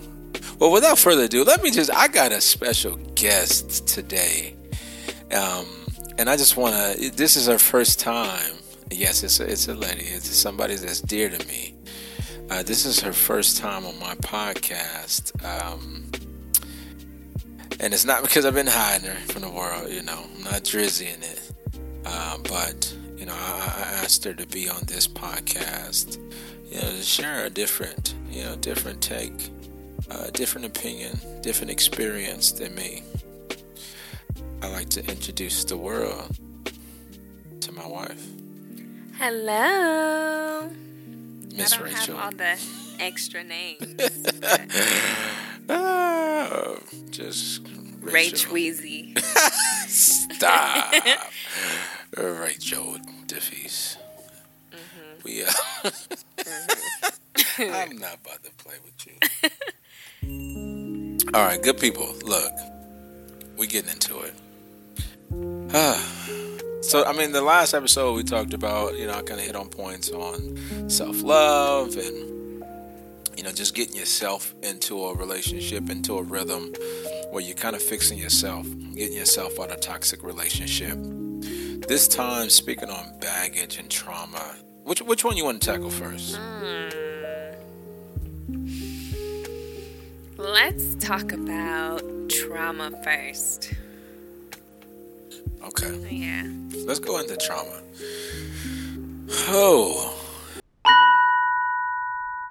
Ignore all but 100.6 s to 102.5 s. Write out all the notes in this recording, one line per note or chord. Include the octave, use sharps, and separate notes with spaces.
A5 B5 F#6 A#6